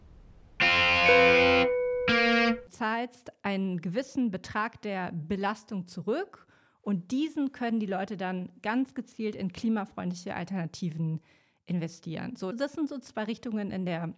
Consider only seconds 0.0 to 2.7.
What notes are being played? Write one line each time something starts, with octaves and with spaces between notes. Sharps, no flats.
C4 F4
B4 C#7
A#3